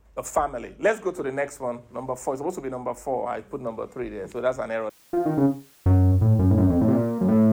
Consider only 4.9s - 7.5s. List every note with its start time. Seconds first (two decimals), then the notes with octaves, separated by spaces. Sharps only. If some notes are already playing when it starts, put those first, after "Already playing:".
5.13 F3
5.25 D#3
5.37 C#3
5.86 F#2
6.21 A2
6.39 F#2
6.51 A2
6.58 F#2
6.70 F2
6.81 A2
6.88 C3
6.93 A#2
7.21 F#2
7.29 A2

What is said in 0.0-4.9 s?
a family. Let's go to the next one. Number four. It's supposed to be number four. I put number three there, so that's an error.